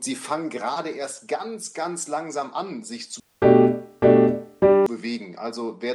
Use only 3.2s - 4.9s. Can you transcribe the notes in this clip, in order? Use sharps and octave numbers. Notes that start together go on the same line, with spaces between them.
B2 A3 D4 G4
B2 A3 D4 G4
G3 D4 G4